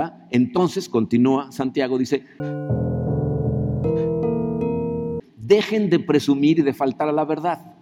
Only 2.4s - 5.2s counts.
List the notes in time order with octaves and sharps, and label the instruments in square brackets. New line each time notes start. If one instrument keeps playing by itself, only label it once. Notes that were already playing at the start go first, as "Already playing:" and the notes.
Already playing: [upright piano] D3 [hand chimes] C5
[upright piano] E1
D2
E1
[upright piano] E3 [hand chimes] A#4
[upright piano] A#3 [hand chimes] A4
[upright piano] F2 [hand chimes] A#4